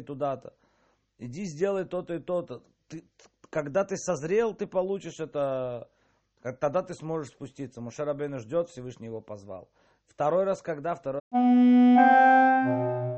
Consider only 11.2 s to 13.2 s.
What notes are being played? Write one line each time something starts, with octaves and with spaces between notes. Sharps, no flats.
B3
C4
B2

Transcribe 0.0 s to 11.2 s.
и туда-то. Иди, сделай то-то и то-то. Ты, когда ты созрел, ты получишь это, тогда ты сможешь спуститься. Мушарабейна ждет, Всевышний его позвал. Второй раз когда? Второй